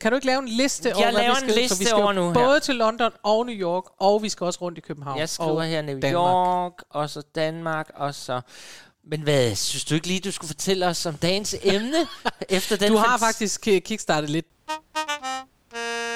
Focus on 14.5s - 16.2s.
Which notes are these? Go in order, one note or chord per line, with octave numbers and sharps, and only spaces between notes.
D#4
D#4
D4
C4
A#3